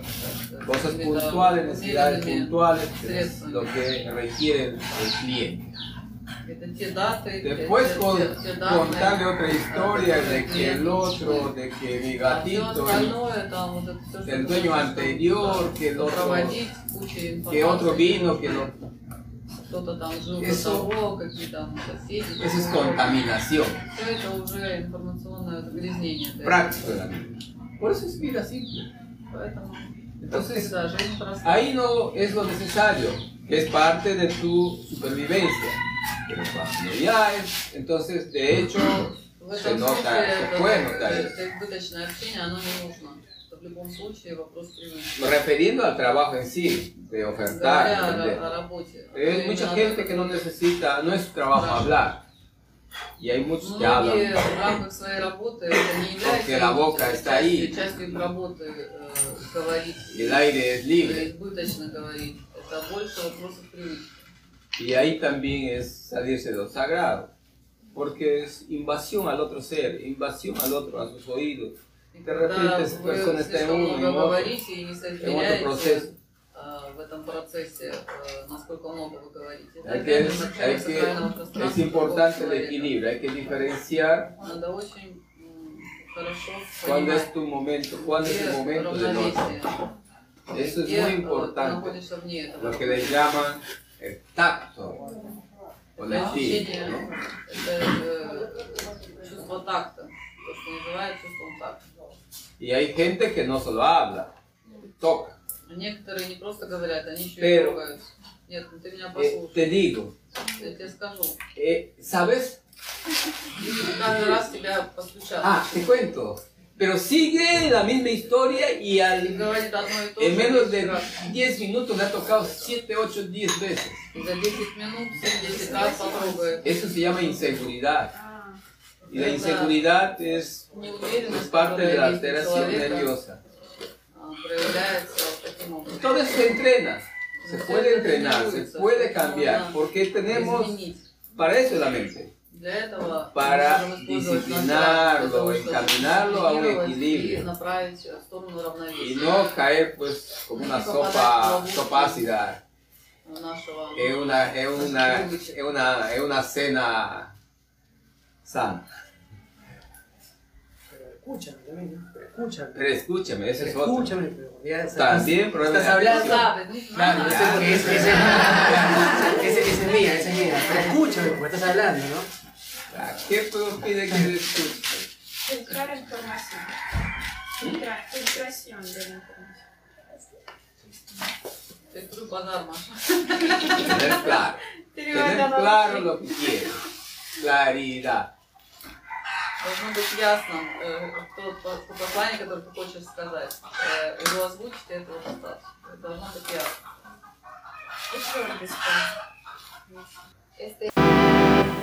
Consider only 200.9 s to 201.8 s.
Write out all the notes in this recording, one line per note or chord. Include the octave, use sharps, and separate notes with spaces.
D2 E3 G3 B3